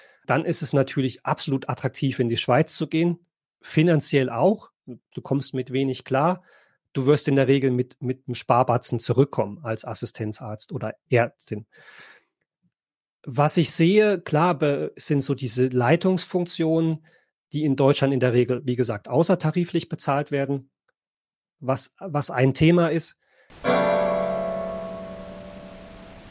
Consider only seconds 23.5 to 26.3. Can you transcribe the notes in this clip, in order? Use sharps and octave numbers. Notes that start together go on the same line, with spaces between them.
C#3 E3 F#3 G3 A3 D4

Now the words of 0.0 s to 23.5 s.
Dann ist es natürlich absolut attraktiv, in die Schweiz zu gehen. Finanziell auch. Du kommst mit wenig klar. Du wirst in der Regel mit, mit einem Sparbatzen zurückkommen als Assistenzarzt oder Ärztin. Was ich sehe, klar, sind so diese Leitungsfunktionen, die in Deutschland in der Regel, wie gesagt, außertariflich bezahlt werden. Was, was ein Thema ist,